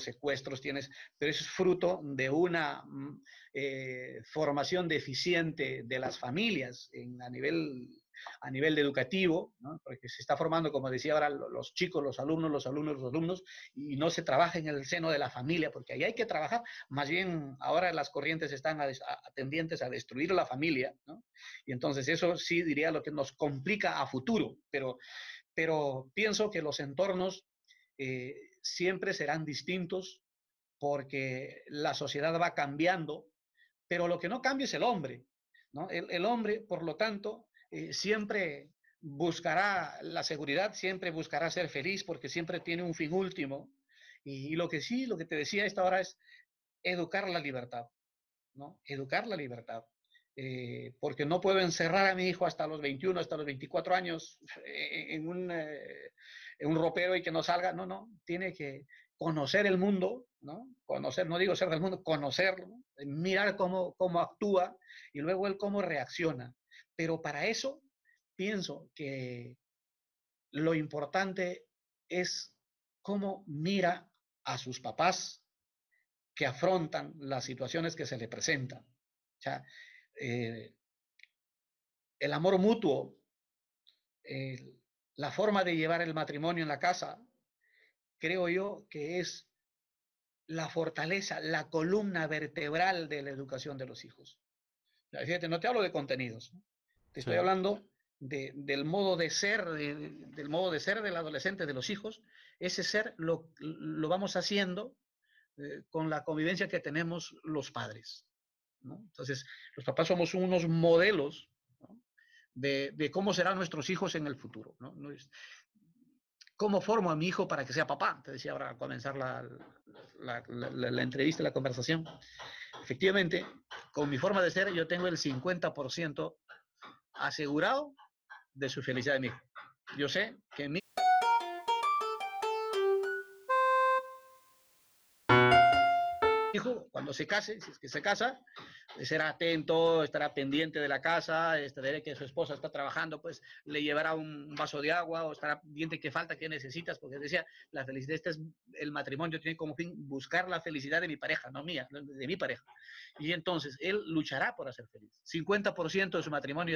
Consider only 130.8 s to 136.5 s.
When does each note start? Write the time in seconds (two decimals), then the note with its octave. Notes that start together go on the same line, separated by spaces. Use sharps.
130.97 F#5
131.22 A#4
131.40 F4
131.68 A#4
131.83 D6
132.01 A4
132.20 G5
132.42 A4
132.73 G4
133.03 F#6
133.49 C5
135.29 B2
135.51 F5
135.72 F5
136.22 A4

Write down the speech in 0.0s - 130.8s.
secuestros, tienes, pero eso es fruto de una mm, eh, formación deficiente de las familias en, a, nivel, a nivel educativo, porque se está formando, como decía ahora, los chicos, los alumnos, los alumnos, los alumnos, y no se trabaja en el seno de la familia, porque ahí hay que trabajar. Más bien, ahora las corrientes están atendientes a destruir la familia, y entonces eso sí diría lo que nos complica a futuro, pero pero pienso que los entornos eh, siempre serán distintos porque la sociedad va cambiando, pero lo que no cambia es el hombre. ¿no? El, hombre, por lo tanto, eh, siempre buscará la seguridad, siempre buscará ser feliz porque siempre tiene un fin último. Y, lo que sí, lo que te decía a esta hora es educar la libertad, ¿no? Educar la libertad. Eh, porque no puedo encerrar a mi hijo hasta los 21, hasta los 24 años en un, eh, en un ropero y que no salga. No, no, tiene que conocer el mundo, ¿no? Conocer, no digo ser del mundo, conocerlo, mirar cómo, cómo actúa y luego él cómo reacciona. Pero para eso pienso que lo importante es cómo mira a sus papás que afrontan las situaciones que se le presentan. Eh, el amor mutuo, la forma de llevar el matrimonio en la casa, creo yo que es la fortaleza, la columna vertebral de la educación de los hijos. Fíjate, no te hablo de contenidos, te estoy hablando del modo de ser, del modo de ser del adolescente, de los hijos. Ese ser lo, vamos haciendo eh, con la convivencia que tenemos los padres. Entonces, los papás somos unos modelos de, cómo serán nuestros hijos en el futuro. ¿Cómo formo a mi hijo para que sea papá? Te decía ahora al comenzar la, la, la, entrevista, la conversación. Efectivamente, con mi forma de ser, yo tengo el 50% asegurado de su felicidad de mi. Yo sé que mi